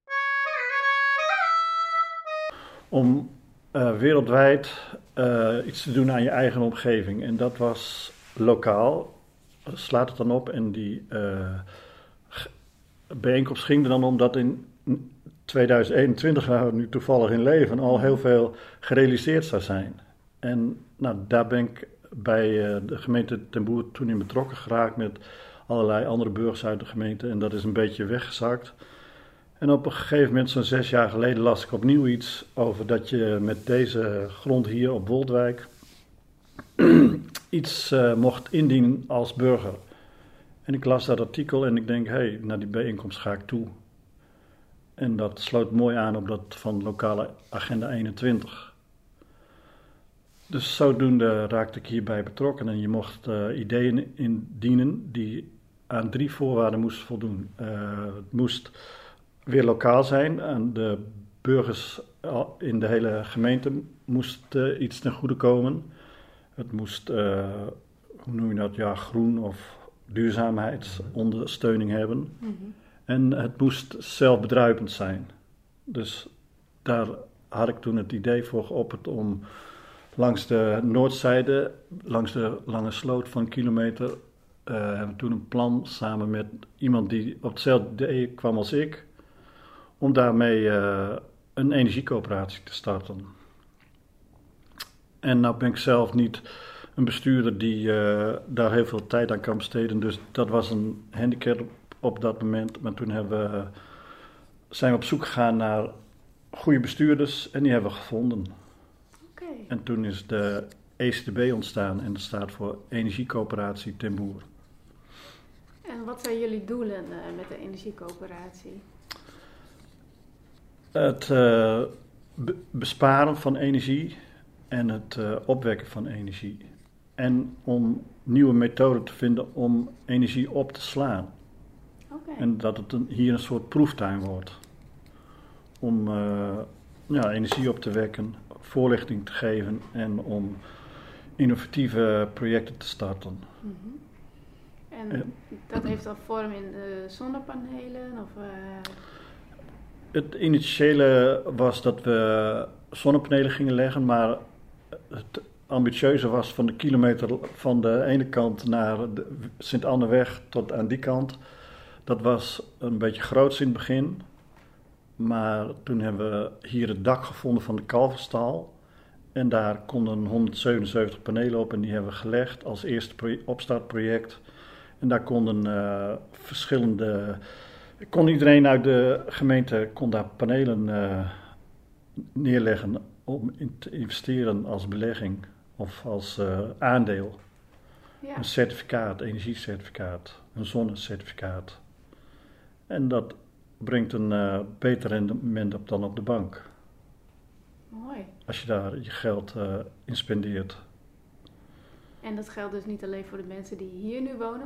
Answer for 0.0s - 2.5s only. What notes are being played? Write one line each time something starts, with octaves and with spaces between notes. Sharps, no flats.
C#5
D#5
B4
C#5
C#5
D#5
G5
E5
D#5